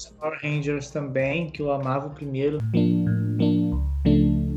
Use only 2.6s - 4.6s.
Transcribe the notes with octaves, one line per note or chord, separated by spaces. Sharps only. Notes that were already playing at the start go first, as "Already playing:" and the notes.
Already playing: A2
F3 A#3 D4
A2
F3 A#3 D4
C#2
C#3 F3 A3 D4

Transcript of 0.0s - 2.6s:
Power Rangers também, que eu amava o primeiro.